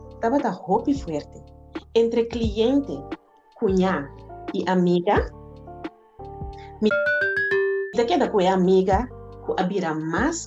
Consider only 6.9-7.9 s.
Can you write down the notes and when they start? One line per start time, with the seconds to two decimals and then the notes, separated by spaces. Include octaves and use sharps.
6.91 D5 F6
7.06 F#6
7.21 G4 G6
7.37 G#6
7.51 G4 A6